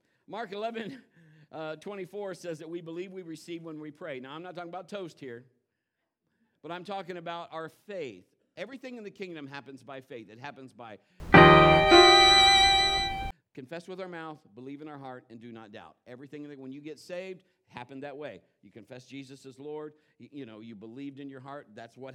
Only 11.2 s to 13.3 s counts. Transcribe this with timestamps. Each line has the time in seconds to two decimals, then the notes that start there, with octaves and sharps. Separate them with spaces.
11.34 D#2 D#3 F3 G4 D#5 G5
11.91 F4 F#4 B6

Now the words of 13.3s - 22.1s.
confess with our mouth, believe in our heart, and do not doubt. Everything that when you get saved happened that way. You confess Jesus as Lord, you, you know, you believed in your heart, that's what